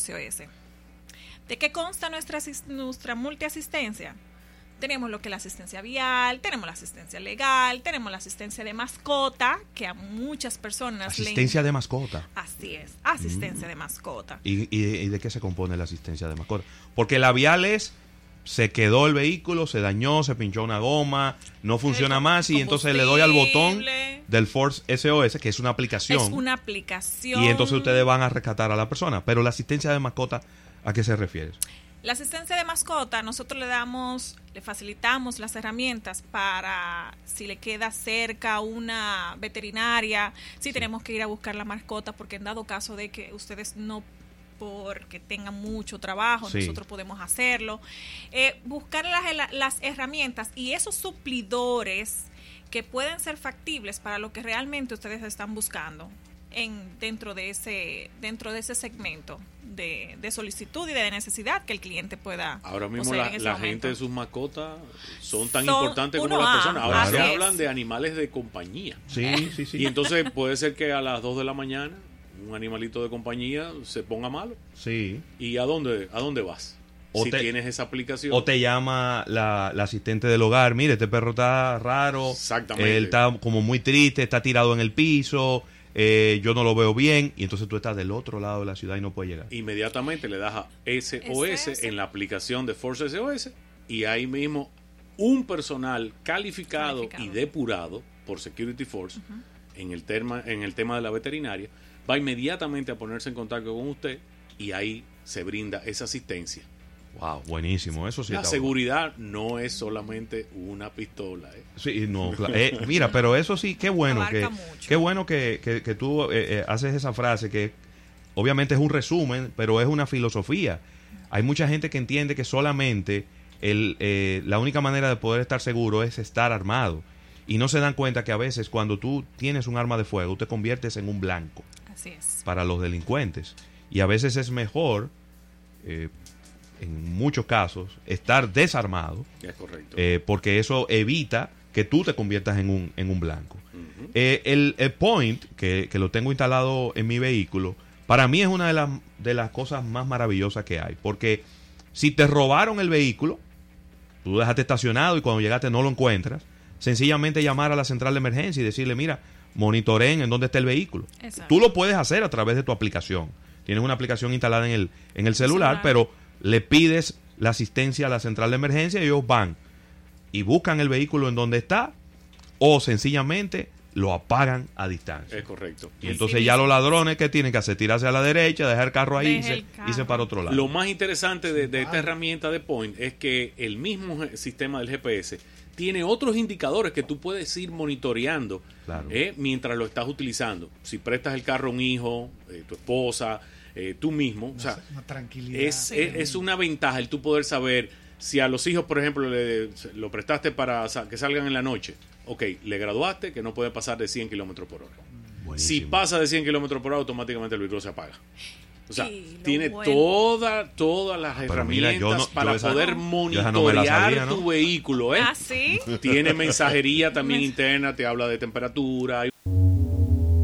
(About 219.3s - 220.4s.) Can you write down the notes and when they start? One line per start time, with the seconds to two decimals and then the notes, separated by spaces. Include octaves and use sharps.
219.46 F#2
219.76 E2
219.92 F#2
220.08 E2